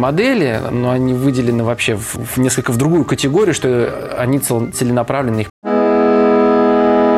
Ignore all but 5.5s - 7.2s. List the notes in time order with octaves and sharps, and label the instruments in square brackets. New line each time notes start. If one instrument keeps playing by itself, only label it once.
[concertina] G#3 B3 E4